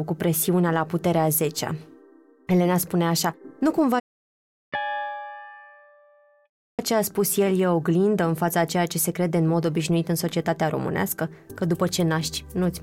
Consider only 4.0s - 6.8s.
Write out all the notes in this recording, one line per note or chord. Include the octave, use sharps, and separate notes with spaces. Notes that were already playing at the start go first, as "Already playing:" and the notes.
D5 G#5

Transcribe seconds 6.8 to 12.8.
ce a spus el e oglindă în fața ceea ce se crede în mod obișnuit în societatea românească, că după ce naști nu-ți